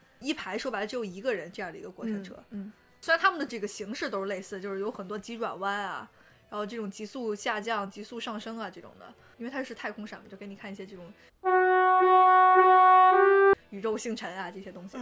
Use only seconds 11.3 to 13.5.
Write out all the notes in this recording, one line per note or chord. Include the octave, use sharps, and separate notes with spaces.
F#4
F#4
F#4
G4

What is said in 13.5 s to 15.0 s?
宇宙星辰啊这些东西。